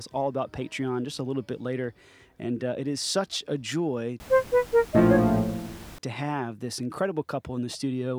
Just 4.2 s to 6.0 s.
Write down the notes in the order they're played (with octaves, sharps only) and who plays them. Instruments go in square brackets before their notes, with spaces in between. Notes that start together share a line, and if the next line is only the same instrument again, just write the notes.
[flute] C5
B4
A#4
[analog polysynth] A#1 A2 F3 [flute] D#5
[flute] C#5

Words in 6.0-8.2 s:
to have this incredible couple in the studio.